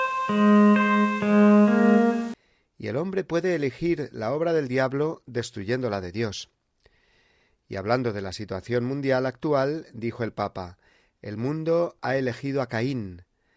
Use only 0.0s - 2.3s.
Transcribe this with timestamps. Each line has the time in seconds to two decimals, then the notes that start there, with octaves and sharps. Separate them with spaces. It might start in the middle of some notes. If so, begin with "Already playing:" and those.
Already playing: C5
0.29 G#3
0.76 C5
1.22 G#3
1.68 A#3